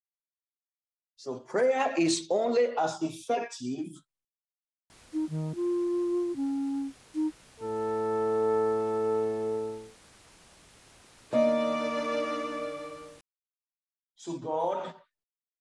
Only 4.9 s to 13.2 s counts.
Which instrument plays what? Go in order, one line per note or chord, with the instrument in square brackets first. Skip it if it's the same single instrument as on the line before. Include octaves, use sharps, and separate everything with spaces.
[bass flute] D#4
D#3
F4
C#4
D#4
[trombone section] A2 A4
[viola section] D#3 D4 D5 [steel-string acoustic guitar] A#3 D#5